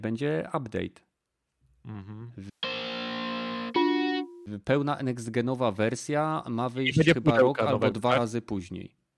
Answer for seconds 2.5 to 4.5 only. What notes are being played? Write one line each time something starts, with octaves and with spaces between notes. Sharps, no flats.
A#3 C5
D4 F4 F#4